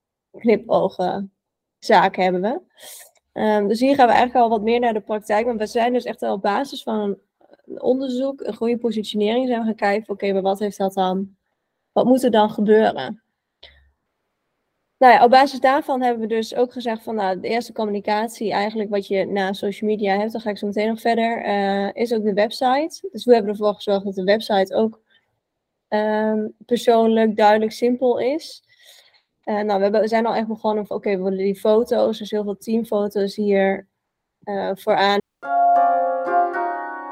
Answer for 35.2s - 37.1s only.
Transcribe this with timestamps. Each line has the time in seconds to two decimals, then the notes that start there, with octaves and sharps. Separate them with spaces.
35.43 C#4 F5
35.75 C4 C#4 D5
36.25 C#4 F4 G4
36.53 D#4 F#4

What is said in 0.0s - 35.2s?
knipogen zaken hebben we. Um, dus hier gaan we eigenlijk al wat meer naar de praktijk. Maar we zijn dus echt op basis van een onderzoek, een goede positionering, zijn we gaan kijken, oké, maar wat heeft dat dan, wat moet er dan gebeuren? Nou ja, op basis daarvan hebben we dus ook gezegd van nou, de eerste communicatie eigenlijk wat je na social media hebt, dan ga ik zo meteen nog verder, uh, is ook de website. Dus we hebben ervoor gezorgd dat de website ook um, persoonlijk, duidelijk, simpel is. Uh, nou, we, zijn al echt begonnen van oké, we willen die foto's, dus heel veel teamfoto's hier uh, vooraan.